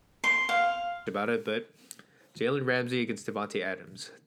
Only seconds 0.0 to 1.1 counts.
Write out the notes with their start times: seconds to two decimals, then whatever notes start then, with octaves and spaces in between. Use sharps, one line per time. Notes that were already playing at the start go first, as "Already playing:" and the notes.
0.24 C6
0.49 F5